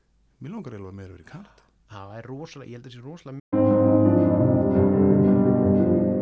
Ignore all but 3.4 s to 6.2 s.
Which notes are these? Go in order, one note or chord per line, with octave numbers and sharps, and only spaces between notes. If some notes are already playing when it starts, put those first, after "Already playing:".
G#2 C4
G#2
G#2
F3 D4
F2
C3
G3
G2
D3
B2
G3
B2
G2
F3